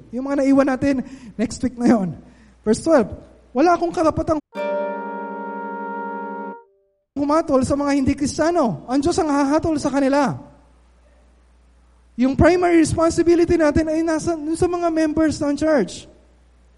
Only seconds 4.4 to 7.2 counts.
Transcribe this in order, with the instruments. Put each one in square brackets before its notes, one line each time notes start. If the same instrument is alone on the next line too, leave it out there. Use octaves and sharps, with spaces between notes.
[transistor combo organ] G3 G#3 C#4 [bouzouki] G4 D5 E5 [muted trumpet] A#4